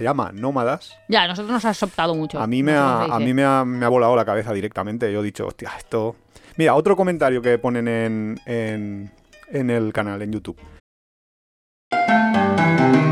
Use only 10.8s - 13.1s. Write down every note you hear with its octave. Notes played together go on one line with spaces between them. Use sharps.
F5
A3
G2
E3
C3
D#3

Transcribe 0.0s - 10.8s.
llama Nómadas, Ya, a nosotros nos ha optado mucho. a mí, me ha, a mí me, ha, me ha volado la cabeza directamente. Yo he dicho, hostia, esto... Mira, otro comentario que ponen en, en, en el canal, en YouTube.